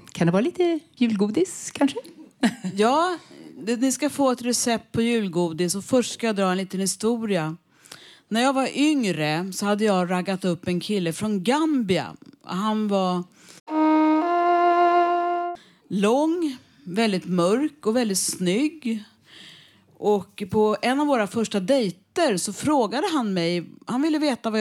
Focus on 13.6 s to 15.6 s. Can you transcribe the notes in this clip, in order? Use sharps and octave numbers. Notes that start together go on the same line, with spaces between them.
D#4
F4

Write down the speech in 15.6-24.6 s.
lång, väldigt mörk och väldigt snygg. Och på en av våra första dejter så frågade han mig, han ville veta vad